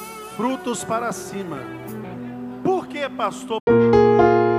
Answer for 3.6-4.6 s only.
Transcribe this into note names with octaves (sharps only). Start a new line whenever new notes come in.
A#2 A#3 A#4
G#4
F4